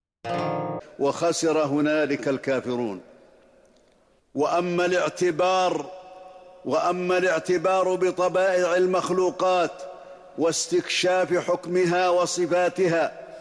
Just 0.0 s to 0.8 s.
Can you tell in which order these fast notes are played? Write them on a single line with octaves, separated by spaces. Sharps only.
A#2 F3 D3 D#3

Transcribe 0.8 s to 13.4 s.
وخسر هنالك الكافرون. وأما الاعتبار وأما الاعتبار بطبائع المخلوقات واستكشاف حكمها وصفاتها